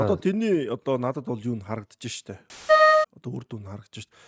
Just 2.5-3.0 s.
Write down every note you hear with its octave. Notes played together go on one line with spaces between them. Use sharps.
D#5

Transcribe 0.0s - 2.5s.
Одоо тэрний одоо надад бол юу н харагдаж штэ.